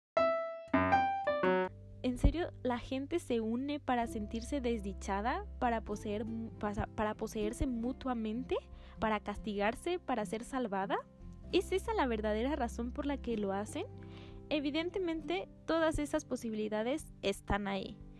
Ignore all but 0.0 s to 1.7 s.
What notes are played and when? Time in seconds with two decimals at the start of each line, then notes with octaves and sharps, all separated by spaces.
0.17 E5
0.74 F#2
0.92 G5
1.27 D5
1.43 F#3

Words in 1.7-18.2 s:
¿En serio la gente se une para sentirse desdichada, para, poseer, para, para poseerse mutuamente, para castigarse, para ser salvada? ¿Es esa la verdadera razón por la que lo hacen? Evidentemente todas esas posibilidades están ahí.